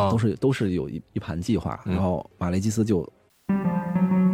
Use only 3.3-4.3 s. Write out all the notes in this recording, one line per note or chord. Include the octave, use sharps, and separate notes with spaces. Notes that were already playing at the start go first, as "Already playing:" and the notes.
G3
F3
F#3
F#3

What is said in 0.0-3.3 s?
啊都是都是有一一盘计划，嗯然后马雷基斯就